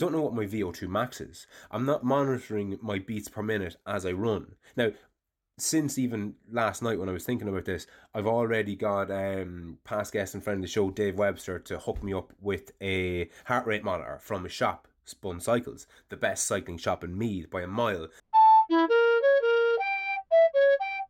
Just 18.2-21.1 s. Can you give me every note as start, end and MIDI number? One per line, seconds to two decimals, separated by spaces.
18.33 18.59 81
18.69 18.85 64
18.89 19.20 70
19.22 19.41 73
19.41 19.78 70
19.78 20.15 79
20.31 20.46 76
20.54 20.74 73
20.80 20.98 79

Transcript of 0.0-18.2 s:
don't know what my VO2 max is. I'm not monitoring my beats per minute as I run. Now, since even last night when I was thinking about this, I've already got um, past guest and friend of the show, Dave Webster, to hook me up with a heart rate monitor from a shop, Spun Cycles, the best cycling shop in Meath by a mile,